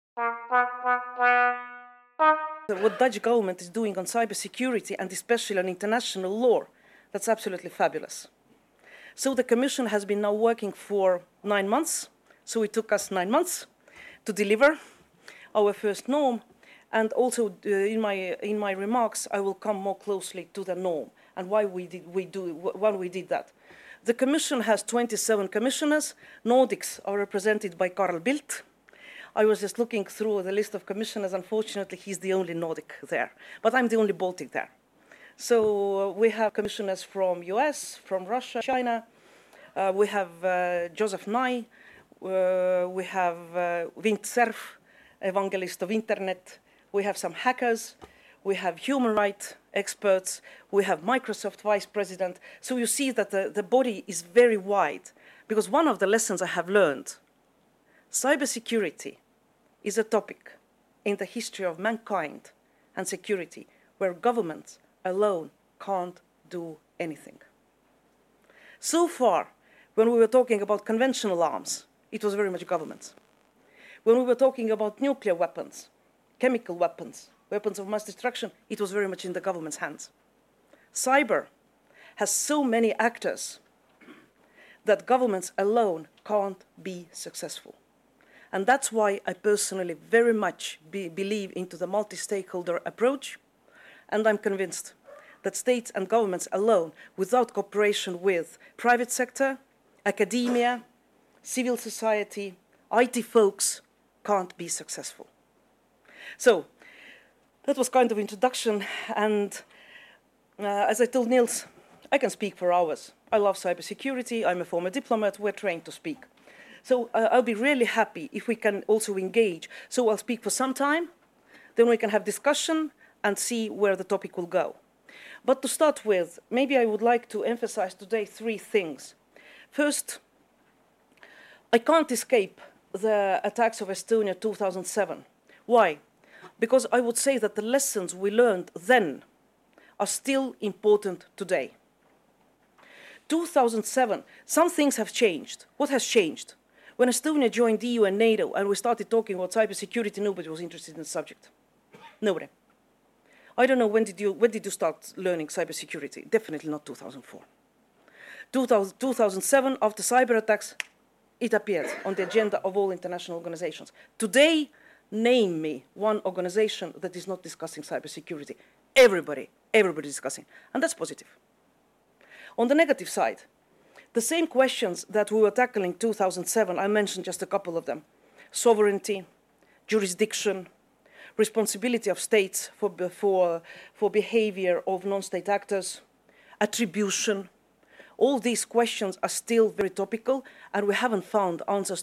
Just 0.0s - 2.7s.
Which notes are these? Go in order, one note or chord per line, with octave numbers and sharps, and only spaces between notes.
A#3
B3
B3
B3
D#4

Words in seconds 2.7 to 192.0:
uh, what Dutch government is doing on cybersecurity and especially on international law, that's absolutely fabulous. So the Commission has been now working for nine months. So it took us nine months to deliver our first norm. And also uh, in, my, in my remarks, I will come more closely to the norm and why we did, we do, why we did that. The Commission has 27 commissioners. Nordics are represented by Carl Bildt, I was just looking through the list of commissioners. Unfortunately, he's the only Nordic there, but I'm the only Baltic there. So uh, we have commissioners from US, from Russia, China. Uh, we have uh, Joseph Nye. Uh, we have uh, Vint Cerf, evangelist of internet. We have some hackers. We have human rights experts. We have Microsoft vice president. So you see that the, the body is very wide. Because one of the lessons I have learned, cybersecurity is a topic in the history of mankind and security where governments alone can't do anything. So far, when we were talking about conventional arms, it was very much governments. When we were talking about nuclear weapons, chemical weapons, weapons of mass destruction, it was very much in the government's hands. Cyber has so many actors that governments alone can't be successful. And that's why I personally very much be, believe into the multi-stakeholder approach. And I'm convinced that states and governments alone, without cooperation with private sector, academia, civil society, IT folks, can't be successful. So that was kind of introduction. And uh, as I told Niels, I can speak for hours. I love cybersecurity. I'm a former diplomat. We're trained to speak. So uh, I'll be really happy if we can also engage. So I'll speak for some time, then we can have discussion and see where the topic will go. But to start with, maybe I would like to emphasize today three things. First, I can't escape the attacks of Estonia 2007. Why? Because I would say that the lessons we learned then are still important today. 2007, some things have changed. What has changed? When Estonia joined the EU and NATO and we started talking about cybersecurity, nobody was interested in the subject. Nobody. I don't know when did you, when did you start learning cybersecurity? Definitely not 2004. 2000, 2007, after cyber attacks, it appeared on the agenda of all international organizations. Today, name me one organization that is not discussing cybersecurity. Everybody, everybody is discussing. And that's positive. On the negative side, the same questions that we were tackling in 2007, I mentioned just a couple of them. sovereignty, jurisdiction, responsibility of states for, for, for behavior of non-state actors, attribution. All these questions are still very topical, and we haven't found answers